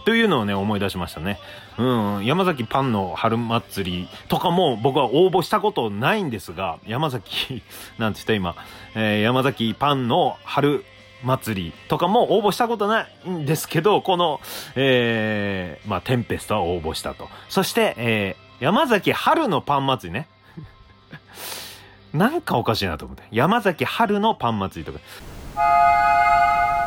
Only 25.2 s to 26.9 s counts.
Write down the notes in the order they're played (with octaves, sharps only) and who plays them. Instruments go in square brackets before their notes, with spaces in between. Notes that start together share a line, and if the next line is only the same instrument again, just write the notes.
[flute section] F5 G#5 D#6 F#6